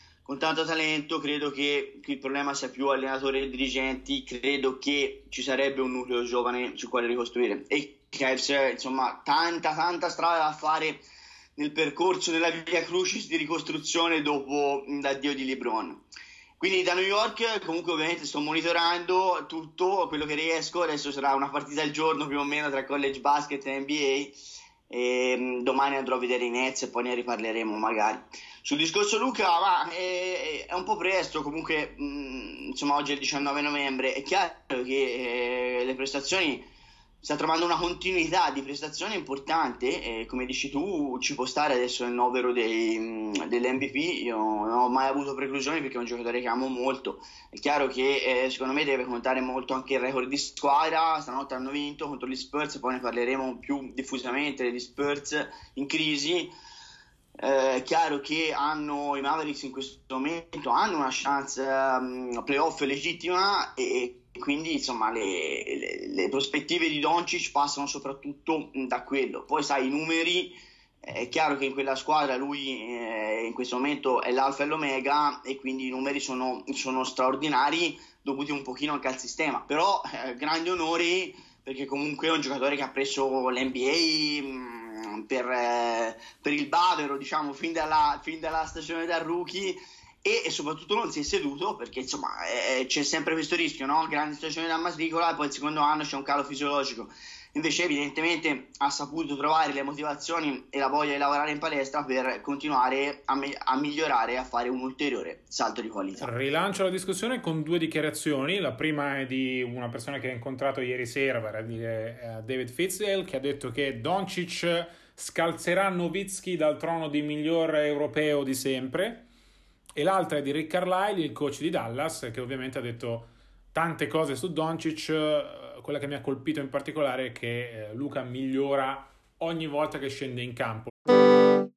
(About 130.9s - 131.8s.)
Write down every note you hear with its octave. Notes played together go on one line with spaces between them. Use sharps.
D3 G3 B3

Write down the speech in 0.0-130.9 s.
con tanto talento, credo che il problema sia più allenatori e dirigenti, credo che ci sarebbe un nucleo giovane sul quale ricostruire. E Cavs, insomma, tanta tanta strada da fare nel percorso della via crucis di ricostruzione dopo l'addio di LeBron. Quindi da New York comunque ovviamente sto monitorando tutto quello che riesco, adesso sarà una partita al giorno più o meno tra college basket e NBA e mm, domani andrò a vedere i Nets e poi ne riparleremo magari. Sul discorso Luca, ma è, è un po' presto, comunque mh, mm, insomma oggi è il 19 novembre, è chiaro che eh, le prestazioni sta trovando una continuità di prestazione importante e come dici tu ci può stare adesso nel novero dei, dell'MVP io non ho mai avuto preclusioni perché è un giocatore che amo molto. È chiaro che eh, secondo me deve contare molto anche il record di squadra. Stanotte hanno vinto contro gli Spurs poi ne parleremo più diffusamente degli Spurs in crisi. Eh, è chiaro che hanno i Mavericks in questo momento hanno una chance um, playoff legittima e quindi insomma le, le, le, prospettive di Doncic passano soprattutto da quello. Poi sai i numeri, è chiaro che in quella squadra lui eh, in questo momento è l'alfa e l'omega e quindi i numeri sono, sono straordinari dovuti un pochino anche al sistema, però eh, grandi onori perché comunque è un giocatore che ha preso l'NBA mh, per, eh, per, il bavero diciamo fin dalla, fin dalla stagione da rookie e, e, soprattutto non si è seduto perché insomma eh, c'è sempre questo rischio, no? grande situazione da matricola e poi il secondo anno c'è un calo fisiologico. Invece evidentemente ha saputo trovare le motivazioni e la voglia di lavorare in palestra per continuare a, me- a migliorare e a fare un ulteriore salto di qualità. Rilancio la discussione con due dichiarazioni. La prima è di una persona che ho incontrato ieri sera, vale a dire uh, David Fitzdale, che ha detto che Doncic scalzerà Novitsky dal trono di miglior europeo di sempre e l'altra è di Rick Carlisle, il coach di Dallas, che ovviamente ha detto tante cose su Doncic. Eh, quella che mi ha colpito in particolare è che eh, Luca migliora ogni volta che scende in campo.